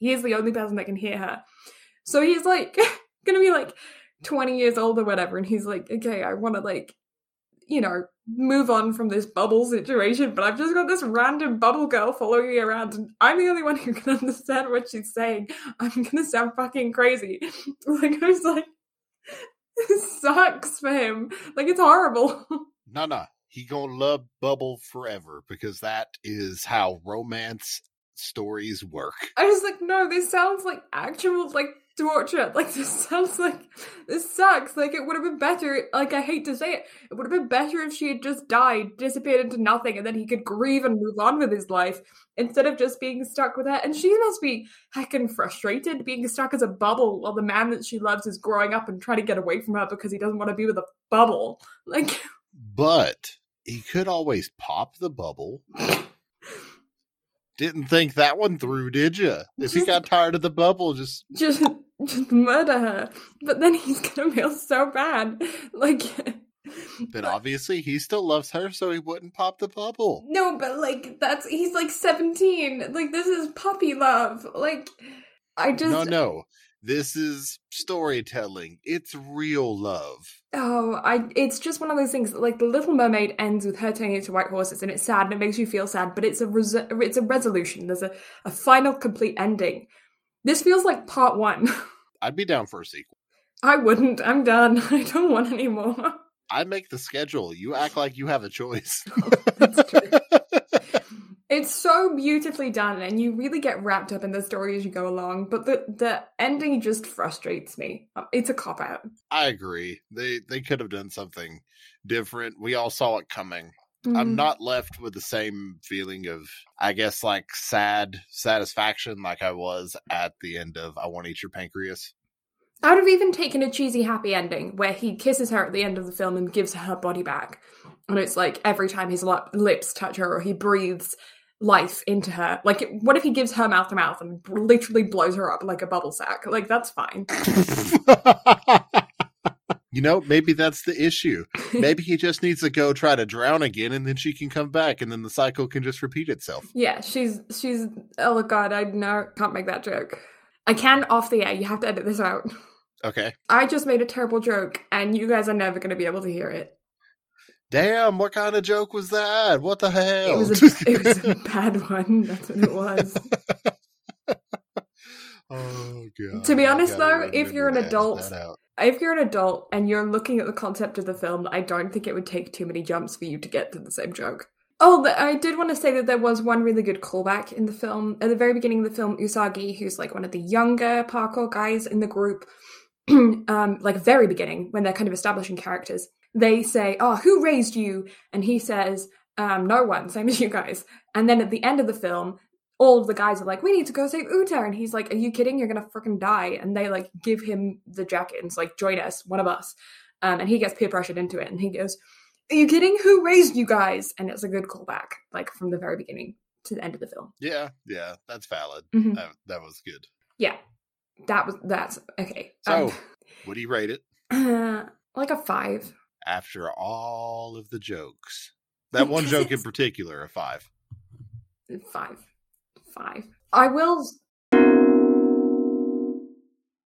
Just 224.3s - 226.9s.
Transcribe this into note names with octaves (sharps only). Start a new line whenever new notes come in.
B3 C4 D4 E4 F#4 A#4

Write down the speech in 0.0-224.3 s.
He is the only person that can hear her. So he's like gonna be like 20 years old or whatever, and he's like, okay, I wanna like, you know, move on from this bubble situation, but I've just got this random bubble girl following me around, and I'm the only one who can understand what she's saying. I'm gonna sound fucking crazy. like I was like, it sucks for him. Like it's horrible. No, no. He gonna love Bubble forever because that is how romance stories work. I was like, no, this sounds like actual like torture. Like this sounds like this sucks. Like it would have been better. Like I hate to say it, it would have been better if she had just died, disappeared into nothing, and then he could grieve and move on with his life instead of just being stuck with her. And she must be heckin' frustrated being stuck as a bubble while the man that she loves is growing up and trying to get away from her because he doesn't want to be with a bubble. Like, but he could always pop the bubble didn't think that one through, did you? If he got tired of the bubble, just just just murder her. But then he's gonna feel so bad. Like But obviously he still loves her, so he wouldn't pop the bubble. No, but like that's he's like seventeen. Like this is puppy love. Like I just No, no. This is storytelling. It's real love. Oh, I it's just one of those things. Like the Little Mermaid ends with her turning into white horses, and it's sad and it makes you feel sad, but it's a res- it's a resolution. There's a, a final complete ending. This feels like part one. I'd be down for a sequel. I wouldn't. I'm done. I don't want any more. I make the schedule. You act like you have a choice. Oh, that's true. It's so beautifully done, and you really get wrapped up in the story as you go along. But the the ending just frustrates me. It's a cop out. I agree. They they could have done something different. We all saw it coming. Mm. I'm not left with the same feeling of, I guess, like sad satisfaction like I was at the end of I Want to Eat Your Pancreas. I would have even taken a cheesy happy ending where he kisses her at the end of the film and gives her body back. And it's like every time his lips touch her or he breathes life into her. Like, what if he gives her mouth to mouth and literally blows her up like a bubble sack? Like, that's fine. You know, maybe that's the issue. Maybe he just needs to go try to drown again and then she can come back and then the cycle can just repeat itself. Yeah, she's she's oh god, I no can't make that joke. I can off the air. You have to edit this out. Okay. I just made a terrible joke, and you guys are never going to be able to hear it. Damn, what kind of joke was that? What the hell? It was a, it was a bad one. That's what it was. oh god. To be honest, though, if you're an adult- ask that out. If you're an adult and you're looking at the concept of the film, I don't think it would take too many jumps for you to get to the same joke. Oh, I did want to say that there was one really good callback in the film. At the very beginning of the film, Usagi, who's like one of the younger parkour guys in the group, um, like very beginning, when they're kind of establishing characters, they say, Oh, who raised you? And he says, um, No one, same as you guys. And then at the end of the film, all of the guys are like, We need to go save Uta. And he's like, Are you kidding? You're gonna freaking die. And they like give him the jacket and it's like, Join us, one of us. Um, and he gets peer pressured into it and he goes, Are you kidding? Who raised you guys? And it's a good callback, like from the very beginning to the end of the film. Yeah, yeah, that's valid. Mhm. That, that was good. Yeah. That was that's okay. So, Um, what do you rate it uh, like a five. after all of the jokes? That one joke in particular, a five. Five. Five. I will